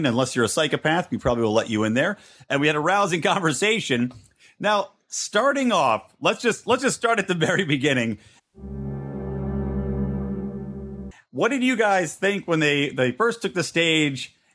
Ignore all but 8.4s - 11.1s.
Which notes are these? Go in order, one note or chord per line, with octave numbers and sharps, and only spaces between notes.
C#2 G3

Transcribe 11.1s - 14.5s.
What did you guys think when they they first took the stage?